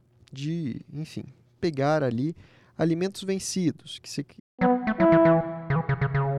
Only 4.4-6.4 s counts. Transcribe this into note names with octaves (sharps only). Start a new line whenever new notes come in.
F#3 B3
A3
F#3 E4
E3
E3
C#3
E3
C#3
C#3
C#3